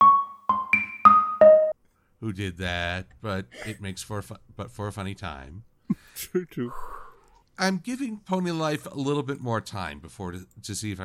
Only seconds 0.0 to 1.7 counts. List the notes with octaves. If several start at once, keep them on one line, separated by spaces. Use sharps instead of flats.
C#6
C6
D7
D#6
D#5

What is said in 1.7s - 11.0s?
who did that, but it makes for a fu- but for a funny time. True, true. I'm giving Pony Life a little bit more time before to, to see if I